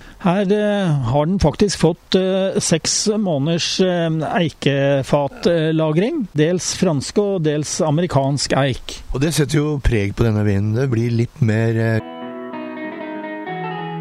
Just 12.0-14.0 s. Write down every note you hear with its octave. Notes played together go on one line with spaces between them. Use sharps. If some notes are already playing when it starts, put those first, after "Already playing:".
Already playing: B3 E4
B2
B2 D#4
D#4
G#3
E4
D#4
G#3
D#4
E3 F#4
A4
G#4
E3